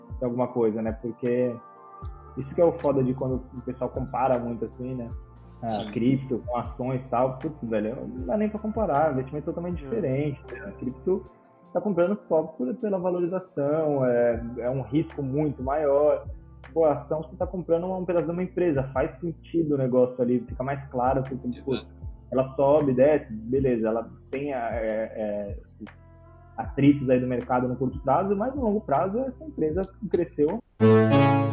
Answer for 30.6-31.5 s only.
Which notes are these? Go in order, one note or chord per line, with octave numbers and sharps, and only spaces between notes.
A2 A3
C#3 C#4